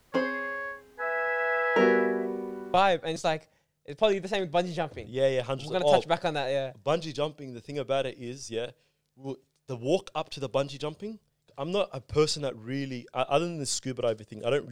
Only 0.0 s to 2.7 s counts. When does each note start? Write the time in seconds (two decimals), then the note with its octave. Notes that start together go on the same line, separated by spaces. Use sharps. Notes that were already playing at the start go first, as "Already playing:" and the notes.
0.14 C4 G#4 C5 C#5
0.99 B4 E5 G#5
1.76 G3 B3 F#4 A#4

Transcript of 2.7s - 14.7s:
vibe. And it's like it's probably the same with bungee jumping. Yeah, yeah, hundred We're gonna Oh, touch back on that. Yeah. bungee jumping. The thing about it is, yeah, the walk up to the bungee jumping. I'm not a person that really, uh, other than the scuba diving thing, I don't